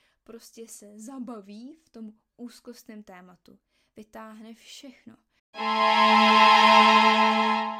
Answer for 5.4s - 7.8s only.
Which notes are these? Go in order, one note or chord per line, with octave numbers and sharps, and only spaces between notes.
A3 A4 G#5 A#5 C6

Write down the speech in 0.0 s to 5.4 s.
Prostě se zabaví v tom úzkostném tématu. Vytáhne všechno,